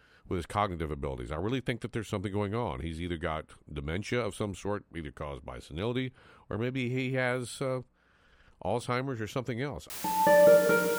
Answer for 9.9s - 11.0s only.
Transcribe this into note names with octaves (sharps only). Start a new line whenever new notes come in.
A5
D5
A#4
A#4